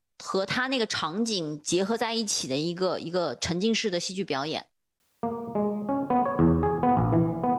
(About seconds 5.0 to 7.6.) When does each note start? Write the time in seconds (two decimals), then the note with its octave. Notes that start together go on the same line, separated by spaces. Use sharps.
5.23 A#3
5.55 G#3
5.89 C#4
6.10 B3
6.25 C#5
6.39 E2
6.63 G#4
6.83 B3
6.97 A#1
7.13 E3
7.44 B3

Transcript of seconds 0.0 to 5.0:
和他那个场景结合在一起的一个一个沉浸式的戏剧表演。